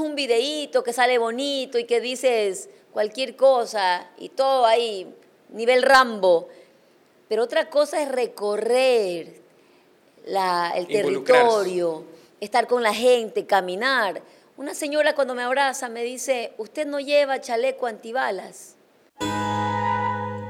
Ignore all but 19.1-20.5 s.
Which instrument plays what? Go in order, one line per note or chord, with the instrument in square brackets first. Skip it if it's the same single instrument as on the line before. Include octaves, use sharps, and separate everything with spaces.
[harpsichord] G#2 D#4 [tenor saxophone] B4 [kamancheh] G#5 A#5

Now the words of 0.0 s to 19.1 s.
un videíto que sale bonito y que dices cualquier cosa y todo ahí, nivel Rambo. Pero otra cosa es recorrer la- el territorio, estar con la gente, caminar. Una señora cuando me abraza me dice, usted no lleva chaleco antibalas,